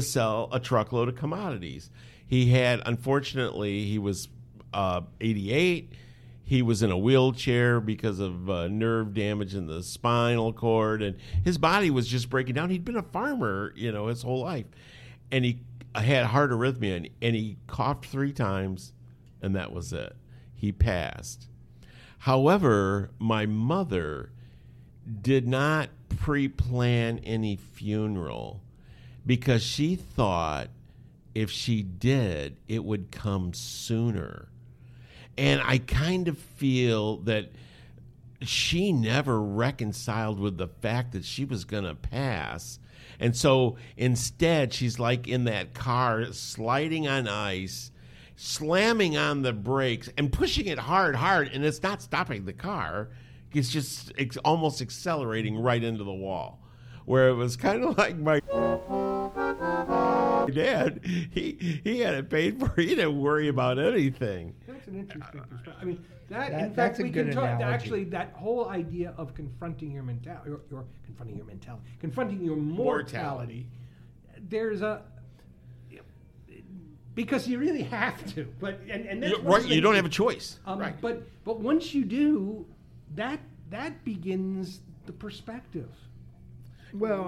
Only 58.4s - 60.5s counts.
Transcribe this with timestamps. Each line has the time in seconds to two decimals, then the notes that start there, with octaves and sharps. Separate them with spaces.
58.49 D#2 A#2 C#5
58.88 G3 C4
59.36 C#4 G4 A#4 G5
59.60 F3 C4 E4 C5
59.87 E3 F#3 A#3 C#4 F#4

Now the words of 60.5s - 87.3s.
dad, he he had it paid for. He didn't worry about anything. That's an interesting perspective. I mean, that, That- in fact, we can talk. Actually, that whole idea of confronting your mentality, your, your confronting your mentality, confronting your mortality. There's a because you really have to. But and, and that's You- right, you don't have a choice. Um, right. But but once you do, that that begins the perspective. Well,